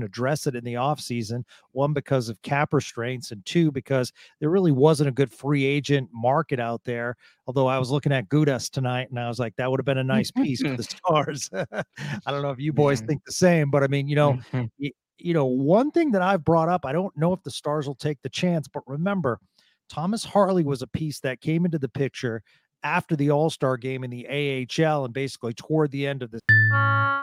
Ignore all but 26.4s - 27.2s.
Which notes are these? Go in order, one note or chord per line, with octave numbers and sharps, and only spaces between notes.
A2 A6
C#4